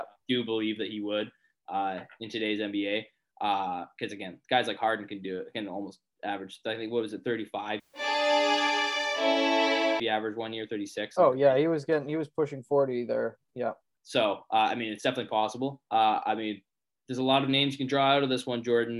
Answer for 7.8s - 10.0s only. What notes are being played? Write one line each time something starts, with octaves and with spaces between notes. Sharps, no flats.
D4 G#4 D5
C#4 E4 A4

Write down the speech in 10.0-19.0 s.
He averaged one year, 36. Oh yeah, he was getting he was pushing forty there. Yeah. So, uh, I mean, it's definitely possible. Uh, I mean, there's a lot of names you can draw out of this one, Jordan.